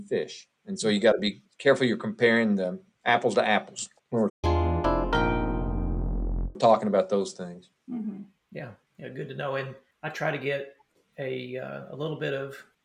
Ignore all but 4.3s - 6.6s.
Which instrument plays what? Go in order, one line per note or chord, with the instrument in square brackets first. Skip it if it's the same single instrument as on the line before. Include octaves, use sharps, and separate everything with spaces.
[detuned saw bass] E2 [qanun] G#3 D4 F4
[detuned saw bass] F1 [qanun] C4 [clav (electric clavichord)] D4 E4
[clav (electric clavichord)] A#1 A#4 [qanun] D#4 G5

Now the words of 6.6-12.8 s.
talking about those things. Mm-hmm. Yeah, yeah, good to know. And I try to get a, uh, a little bit of